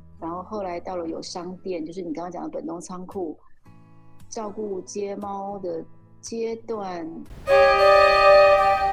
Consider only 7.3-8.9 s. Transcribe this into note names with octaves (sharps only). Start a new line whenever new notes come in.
G4 C#5 D#5
D5
G5